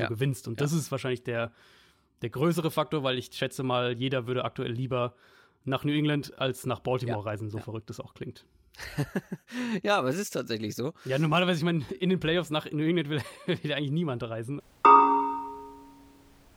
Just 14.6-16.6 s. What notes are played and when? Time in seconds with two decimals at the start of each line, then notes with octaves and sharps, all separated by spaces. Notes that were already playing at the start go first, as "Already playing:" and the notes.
14.85 C#4 G#4 A#5 B5 D#6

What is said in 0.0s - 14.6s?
ja. du gewinnst. Und ja. das ist wahrscheinlich der, der größere Faktor, weil ich schätze mal, jeder würde aktuell lieber nach New England als nach Baltimore ja. reisen, so verrückt es auch klingt. ja, aber es ist tatsächlich so. Ja, normalerweise, ich meine, in den Playoffs nach New England will, will eigentlich niemand reisen,